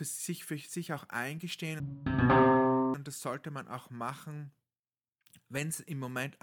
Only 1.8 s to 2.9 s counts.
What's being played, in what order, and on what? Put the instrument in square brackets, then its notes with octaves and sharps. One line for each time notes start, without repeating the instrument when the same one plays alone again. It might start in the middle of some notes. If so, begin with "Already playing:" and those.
Already playing: [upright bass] C#3
C3
B2
C3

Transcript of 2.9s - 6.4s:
und das sollte man auch machen, wenn es im Moment